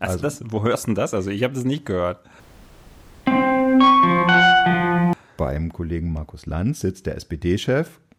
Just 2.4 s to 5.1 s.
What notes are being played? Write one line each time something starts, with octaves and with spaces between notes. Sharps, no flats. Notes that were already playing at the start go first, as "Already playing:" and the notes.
C4
C#6
F3
F#5
F3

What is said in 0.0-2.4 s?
Also, also das, wo hörst du das? Also ich habe das nicht gehört.